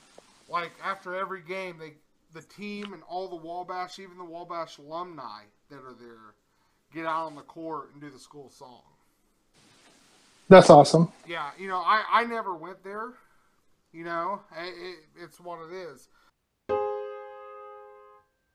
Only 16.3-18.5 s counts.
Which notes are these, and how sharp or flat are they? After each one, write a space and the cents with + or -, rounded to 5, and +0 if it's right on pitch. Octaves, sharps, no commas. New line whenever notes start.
G#4 +0 C5 +0 G#5 +0